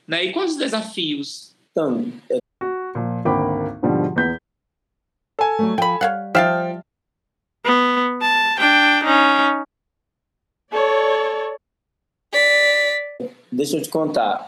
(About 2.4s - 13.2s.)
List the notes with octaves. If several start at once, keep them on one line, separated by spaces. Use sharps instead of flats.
F#4
A#2 F3
G#1 D2 A#3 G5 B5 D6
G#2 B2 D3 F3 G3
E2 B3 G6 B6
A4 G#5
F#3 G3 A3
F3 G5 B5
G3 C#5 F5 F#5
F3 E5 F5 G5 A5 F6
B3
A5
D4 G5
C#4 D#4
A4 C#5 D5
D5 B6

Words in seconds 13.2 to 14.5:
deixa eu te contar.